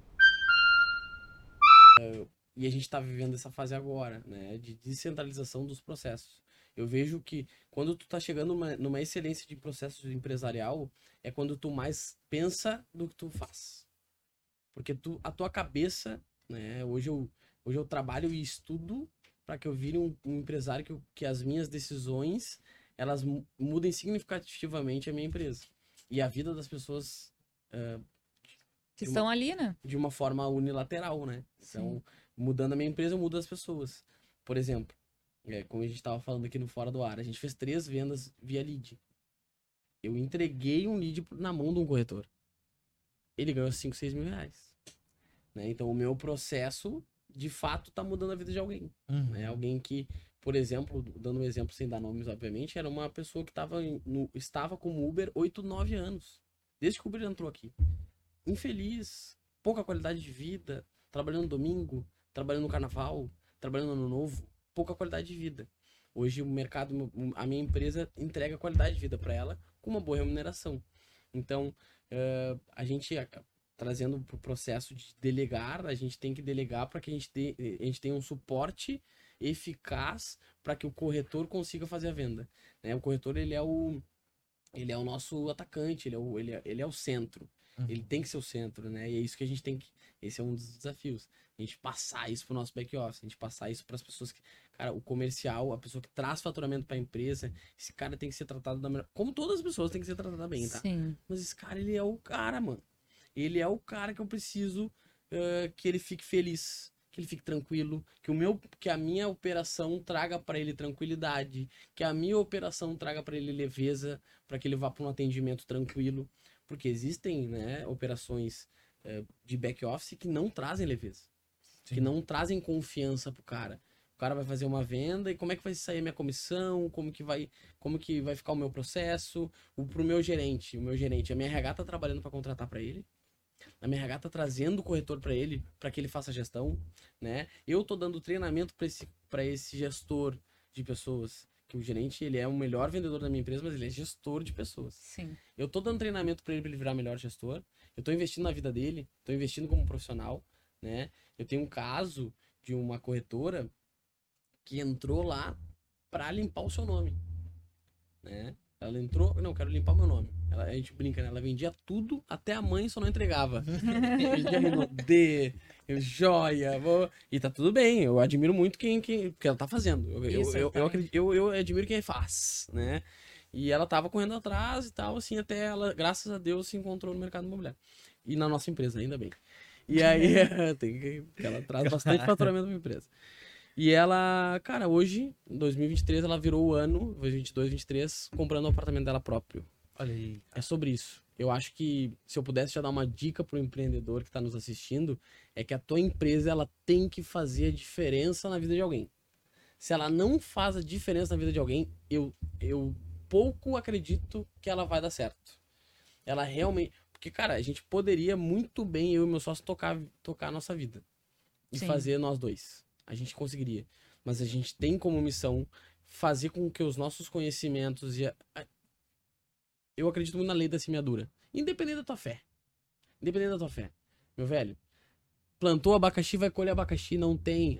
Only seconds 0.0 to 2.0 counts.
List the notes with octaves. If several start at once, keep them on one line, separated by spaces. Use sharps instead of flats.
G6
F6
D6
E6